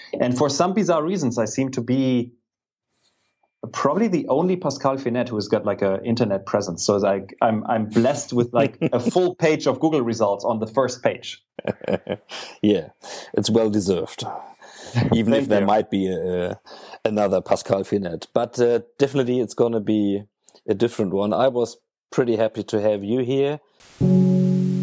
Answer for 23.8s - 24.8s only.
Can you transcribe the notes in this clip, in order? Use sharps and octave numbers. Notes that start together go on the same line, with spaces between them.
C#3 F#3 C#4